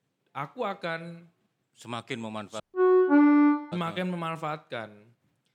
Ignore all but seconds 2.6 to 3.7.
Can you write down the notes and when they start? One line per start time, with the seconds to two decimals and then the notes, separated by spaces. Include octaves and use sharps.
2.76 F#4
3.10 D4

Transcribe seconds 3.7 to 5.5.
semakin memanfaatkan.